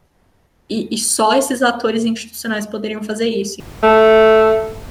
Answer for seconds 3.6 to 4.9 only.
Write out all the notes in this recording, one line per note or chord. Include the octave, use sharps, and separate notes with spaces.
A3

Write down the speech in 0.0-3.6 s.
e, e, só esses atores institucionais poderiam fazer isso.